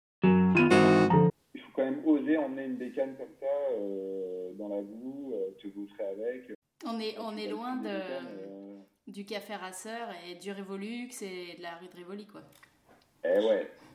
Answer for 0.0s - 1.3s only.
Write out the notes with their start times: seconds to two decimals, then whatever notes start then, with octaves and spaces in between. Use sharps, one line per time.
0.24 F#2 F#3
0.55 D#3 B3 F4 D#7
0.71 G#1 E3 D#4 F#4 C5
1.10 D3 F3 A#5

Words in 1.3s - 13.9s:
il faut quand même oser emmener une bécane comme ça euh, dans la boue, euh, te vautrer avec. On est, on est loin de, euh, du café rasseur et du Revolux et de la rue de Rivoli, quoi. Eh ouais,